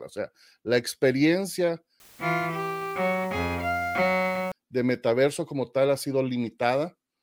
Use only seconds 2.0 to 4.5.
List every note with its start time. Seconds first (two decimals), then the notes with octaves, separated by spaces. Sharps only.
2.20 E3 F4
2.52 G4
2.96 F#3
3.32 F2 G#4
3.62 F5
3.95 F#3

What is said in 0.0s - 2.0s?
O sea, la experiencia